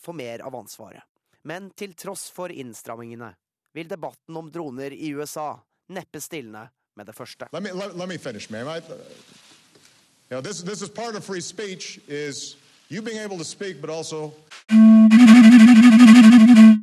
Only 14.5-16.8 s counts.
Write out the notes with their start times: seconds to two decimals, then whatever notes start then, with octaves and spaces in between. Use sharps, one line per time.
14.70 A3
15.11 A3
15.18 B3
15.27 A3
15.35 B3
15.43 A3
15.51 B3
15.59 A3
15.67 B3
15.75 A3
15.82 B3
15.91 A3
15.98 B3
16.07 A3
16.14 B3
16.23 A3
16.31 B3
16.39 A3
16.47 B3
16.55 A3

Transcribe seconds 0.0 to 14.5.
få mer av ansvaret. Men til tross for innstrammingene vil debatten om droner i USA neppe stilne med det første. Let me, let, let me finish, You know, this, this is part of free speech is you being able to speak, but also